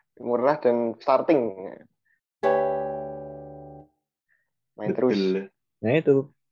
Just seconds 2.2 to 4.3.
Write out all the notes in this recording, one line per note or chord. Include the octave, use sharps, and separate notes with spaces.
D2 G4 B4 C#5 E5 G#5